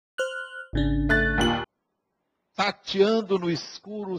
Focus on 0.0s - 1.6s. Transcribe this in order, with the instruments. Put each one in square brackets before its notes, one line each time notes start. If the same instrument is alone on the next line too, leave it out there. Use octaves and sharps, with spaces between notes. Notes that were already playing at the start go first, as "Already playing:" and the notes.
[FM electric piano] C5 F6 F#6
G#1 C#3 D4
[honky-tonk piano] A3 F#6 A6
D#2 A#2 F#7